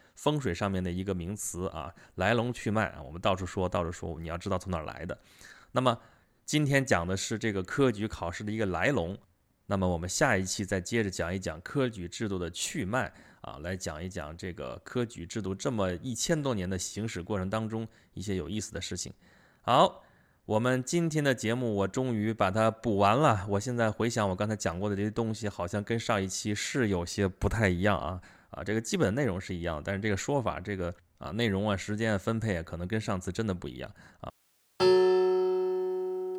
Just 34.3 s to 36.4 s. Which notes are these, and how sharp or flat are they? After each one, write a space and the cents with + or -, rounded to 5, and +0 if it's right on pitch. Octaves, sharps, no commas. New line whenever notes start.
F#3 +0 A4 +5